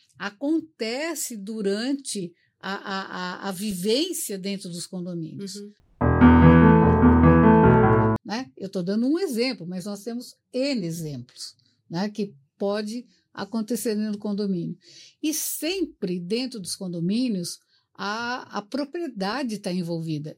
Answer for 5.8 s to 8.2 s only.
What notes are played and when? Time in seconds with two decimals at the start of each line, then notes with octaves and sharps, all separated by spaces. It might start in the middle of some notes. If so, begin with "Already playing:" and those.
6.01 E1
6.21 E2
6.42 E3
6.62 A3
6.82 E1
7.02 E2
7.23 E3
7.43 A3
7.63 B1
7.83 A2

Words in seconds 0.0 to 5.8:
acontece durante a, a, a, vivência dentro dos condomínios Uhum.